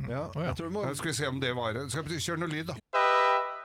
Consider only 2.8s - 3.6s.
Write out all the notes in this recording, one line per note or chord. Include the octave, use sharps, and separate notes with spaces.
G4 B4 D#5 E5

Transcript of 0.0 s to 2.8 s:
Ja, jeg tror du må Skal vi se om det varer. Skal vi kjøre noe lyd, da?